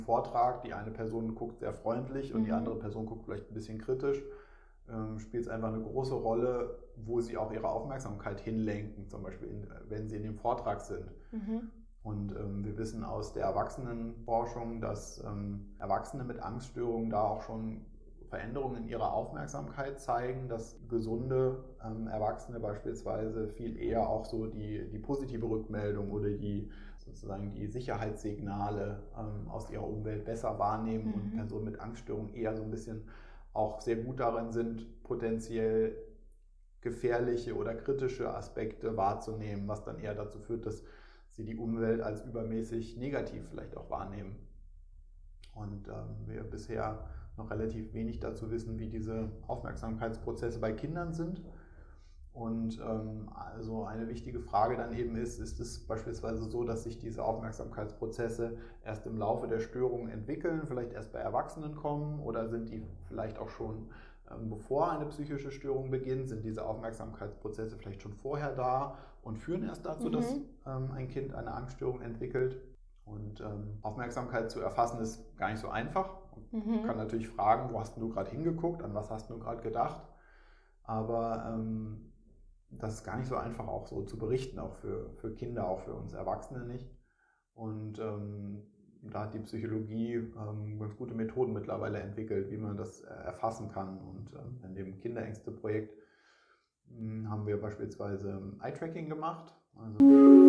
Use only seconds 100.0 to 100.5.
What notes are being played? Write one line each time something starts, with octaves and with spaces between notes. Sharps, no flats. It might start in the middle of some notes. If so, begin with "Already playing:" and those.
Already playing: C#4
G#4
F#4